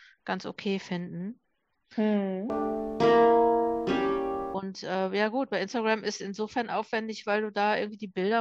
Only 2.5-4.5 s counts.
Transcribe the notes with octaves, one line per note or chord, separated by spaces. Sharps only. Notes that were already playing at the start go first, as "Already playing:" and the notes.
Already playing: A3 D4 G4
A#3 E4 A#4
G3 C#4 G4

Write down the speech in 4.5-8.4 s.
Und äh, ja gut, bei Instagram ist insofern aufwendig, weil du da irgendwie die Bilder